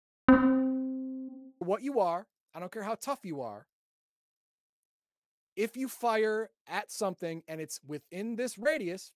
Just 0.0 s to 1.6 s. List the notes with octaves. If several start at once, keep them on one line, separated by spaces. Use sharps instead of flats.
C4